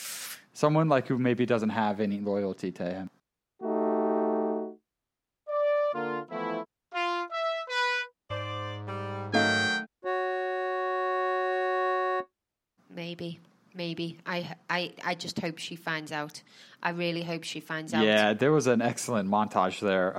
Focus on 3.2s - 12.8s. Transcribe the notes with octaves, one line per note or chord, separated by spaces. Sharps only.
A3 D#4 F#4 G4
D5
D3 A#3 F4
E3 F3 A3 B3 E4
F4
E5
B4
G#2 C5 D5
G3
D#3 F#3 A3 D#4 F5 G5
F#4 C#5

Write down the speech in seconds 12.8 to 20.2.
maybe maybe I I I just hope she finds out. I really hope she finds out. Yeah, there was an excellent montage there.